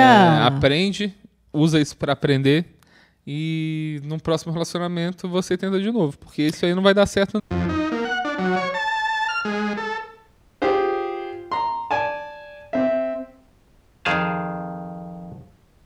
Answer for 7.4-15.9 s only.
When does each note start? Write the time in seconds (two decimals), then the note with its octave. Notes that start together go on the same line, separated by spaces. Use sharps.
7.51 F2
7.69 D#4
7.92 A#3
8.05 F#5
8.25 D4
8.39 F#3
8.56 C#5
8.74 A5
9.28 F6
9.45 G#3
9.77 A4
10.62 F4 G4 G#4 C5
11.52 A#5 C6
11.91 D5 G#5 A5
12.73 C4 E5
14.05 F2 D#3 G#4 F5 A5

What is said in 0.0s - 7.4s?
É, aprende, usa isso pra aprender e no próximo relacionamento você tenta de novo, porque isso aí não vai dar certo